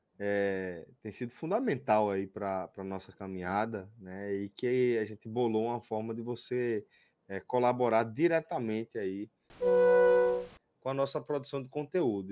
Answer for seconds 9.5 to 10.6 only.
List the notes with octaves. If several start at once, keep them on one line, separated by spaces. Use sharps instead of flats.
F#3 B4